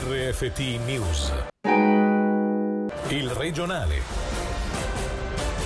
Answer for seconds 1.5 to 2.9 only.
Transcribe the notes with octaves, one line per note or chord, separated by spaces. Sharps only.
G#3 D#4 F#4 B4 G5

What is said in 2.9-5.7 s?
il regionale.